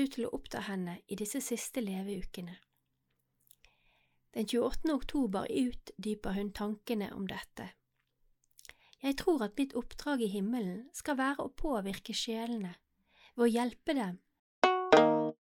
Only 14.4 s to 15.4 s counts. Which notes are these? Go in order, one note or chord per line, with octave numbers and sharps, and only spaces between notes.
F#4
D#3 A#3